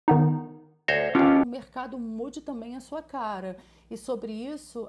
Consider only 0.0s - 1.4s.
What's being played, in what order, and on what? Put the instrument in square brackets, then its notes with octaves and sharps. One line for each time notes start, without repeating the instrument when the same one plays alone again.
[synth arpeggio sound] D#3 B3 D#4
[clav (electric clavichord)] D2 C5 C#5 [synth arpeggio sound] A#6
[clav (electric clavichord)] D#2 D3 [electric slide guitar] C#4 F4 G4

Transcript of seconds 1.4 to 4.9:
mercado mude também a sua cara. E sobre isso